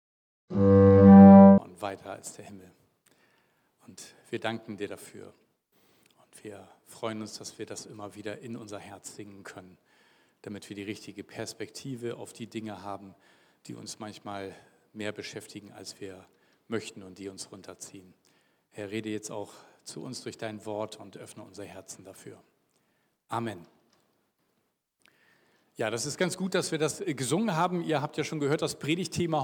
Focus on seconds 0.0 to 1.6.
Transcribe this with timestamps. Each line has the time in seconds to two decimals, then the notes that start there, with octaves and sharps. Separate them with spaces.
0.54 G2
0.96 G3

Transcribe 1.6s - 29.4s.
und weiter als der Himmel. Und wir danken dir dafür. Und wir freuen uns, dass wir das immer wieder in unser Herz singen können, damit wir die richtige Perspektive auf die Dinge haben, die uns manchmal mehr beschäftigen, als wir möchten und die uns runterziehen. Herr, rede jetzt auch zu uns durch dein Wort und öffne unser Herzen dafür. Amen. Ja, das ist ganz gut, dass wir das gesungen haben. Ihr habt ja schon gehört, das Predigtthema